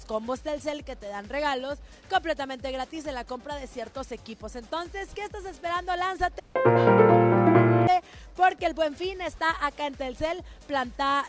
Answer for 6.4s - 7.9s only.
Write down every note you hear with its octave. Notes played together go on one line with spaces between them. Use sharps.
C5
A#2 A#4
C5
G3 A#4
A4
A#2 F4
G3
E4
A#2 F4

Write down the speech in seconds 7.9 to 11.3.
Porque el buen fin está acá en Telcel, planta